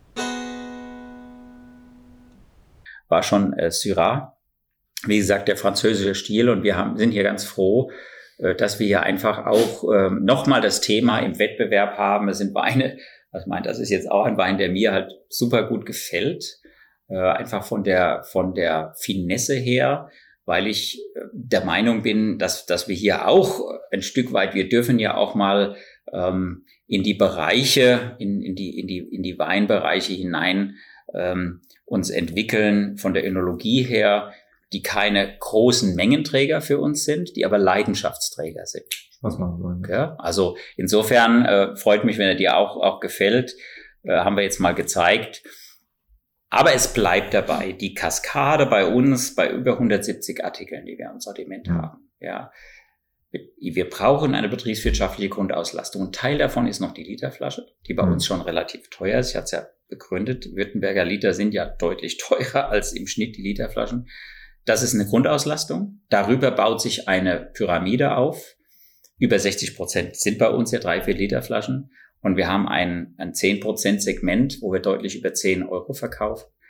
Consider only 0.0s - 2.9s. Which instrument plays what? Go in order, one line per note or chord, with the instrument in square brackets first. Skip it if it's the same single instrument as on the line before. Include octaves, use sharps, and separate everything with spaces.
[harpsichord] B3 F#4 G#4 B4 C5 D#5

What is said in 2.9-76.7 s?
war schon äh, Syrah wie gesagt, der französische Stil und wir haben, sind hier ganz froh, dass wir ja einfach auch äh, nochmal das Thema im Wettbewerb haben. Es sind Weine, ich meine, das ist jetzt auch ein Wein, der mir halt super gut gefällt. Äh, einfach von der, von der Finesse her, weil ich äh, der Meinung bin, dass, dass wir hier auch ein Stück weit, wir dürfen ja auch mal ähm, in die Bereiche, in, in, die, in, die, in die Weinbereiche hinein ähm, uns entwickeln, von der Önologie her, die keine großen Mengenträger für uns sind, die aber Leidenschaftsträger sind. Was machen wollen. Ja, also insofern äh, freut mich, wenn er dir auch, auch gefällt. Äh, haben wir jetzt mal gezeigt. Aber es bleibt dabei, die Kaskade bei uns, bei über 170 Artikeln, die wir im Sortiment ja. haben. Ja, wir brauchen eine betriebswirtschaftliche Grundauslastung. Ein Teil davon ist noch die Literflasche, die bei mhm. uns schon relativ teuer ist. Ich hatte es ja begründet. Württemberger Liter sind ja deutlich teurer als im Schnitt die Literflaschen. Das ist eine Grundauslastung. Darüber baut sich eine Pyramide auf. Über 60 Prozent sind bei uns ja drei, vier Liter Flaschen. Und wir haben ein, ein 10 Prozent Segment, wo wir deutlich über 10 Euro verkaufen.